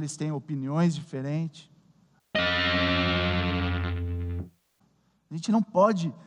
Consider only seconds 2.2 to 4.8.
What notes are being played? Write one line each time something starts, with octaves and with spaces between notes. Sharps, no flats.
F2 D#5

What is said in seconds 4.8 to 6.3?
A gente não pode